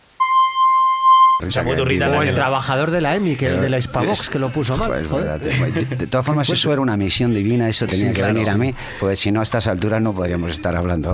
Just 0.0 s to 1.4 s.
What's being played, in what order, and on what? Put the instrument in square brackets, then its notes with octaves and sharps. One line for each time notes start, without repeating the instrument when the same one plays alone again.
[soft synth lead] C6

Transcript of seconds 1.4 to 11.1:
Rita. sea, que tu Rita O el trabajador de la EMI, que el de la Hispavox, Es- que lo puso mal. Pues, verdad, de todas formas, eso era una misión divina, eso tenía Sí, que claro. venir a mí, pues si no a estas alturas no podríamos estar hablando.